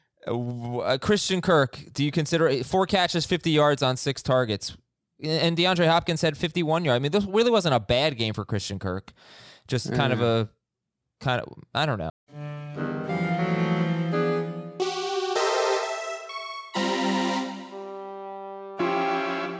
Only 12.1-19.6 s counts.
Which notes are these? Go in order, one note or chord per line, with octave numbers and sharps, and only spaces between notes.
D3
E2 G2 D#3
F#2 E3 F3 G3 F5
D#2 F#3 A3
B3 D4 G#4
F#4 G4
G4 A4 A#4 C5 D#5 E5
E5
C#6
G3 C4 F4 A#5 B5
G3
F3 C#4 E4 F4 G4 F5 G5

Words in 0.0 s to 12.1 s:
Uh, uh, Christian Kirk, do you consider four catches, 50 yards on six targets? And DeAndre Hopkins had 51 yards. I mean, this really wasn't a bad game for Christian Kirk. Just kind of a, kind of, I don't know.